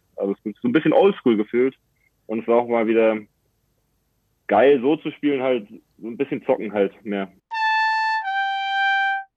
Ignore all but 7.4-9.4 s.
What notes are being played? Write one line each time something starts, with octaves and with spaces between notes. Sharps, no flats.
A5
G5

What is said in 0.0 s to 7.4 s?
Also es ist so ein bisschen oldschool gefühlt. Und es war auch mal wieder geil, so zu spielen, halt so ein bisschen zocken halt mehr.